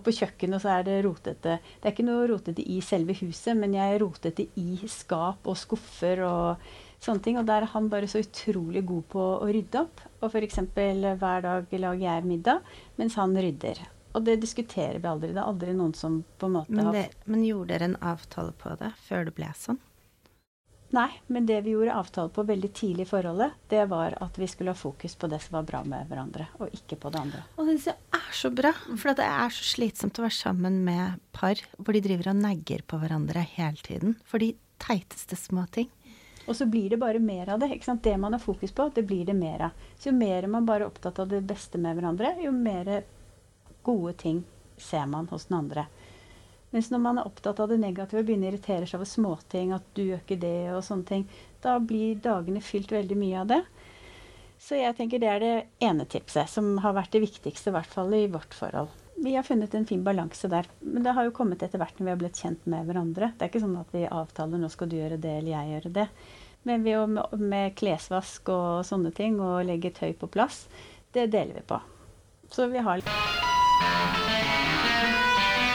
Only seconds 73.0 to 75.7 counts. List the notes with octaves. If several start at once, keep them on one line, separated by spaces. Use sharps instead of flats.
G#3
F5
B5
F2
A4
A3
C#3
D#2
A#3
B4
G3
B3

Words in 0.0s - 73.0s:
på kjøkkenet så er det rotete. Det er ikke noe rotete i selve huset, men jeg er rotete i skap og skuffer og sånne ting. Og der er han bare så utrolig god på å rydde opp. Og f.eks. hver dag lager jeg middag, mens han rydder. Og det diskuterer vi aldri. Det er aldri noen som på en måte men det, har Men gjorde dere en avtale på det før det ble sånn? Nei, men det vi gjorde avtale på veldig tidlig i forholdet, det var at vi skulle ha fokus på det som var bra med hverandre, og ikke på det andre. Og det er så bra, for det er så slitsomt å være sammen med par hvor de driver og negger på hverandre hele tiden for de teiteste små ting. Og så blir det bare mer av det. ikke sant? Det man har fokus på, det blir det mer av. Så jo mer man bare er opptatt av det beste med hverandre, jo mer gode ting ser man hos den andre. Mens når man er opptatt av det negative og begynner å irritere seg over småting, at du gjør ikke det og sånne ting, da blir dagene fylt veldig mye av det. Så jeg tenker det er det ene tipset, som har vært det viktigste, i hvert fall i vårt forhold. Vi har funnet en fin balanse der. Men det har jo kommet etter hvert når vi har blitt kjent med hverandre. Det er ikke sånn at vi avtaler nå skal du gjøre det eller jeg gjøre det. Men vi, med klesvask og sånne ting og legge tøy på plass, det deler vi på. Så vi har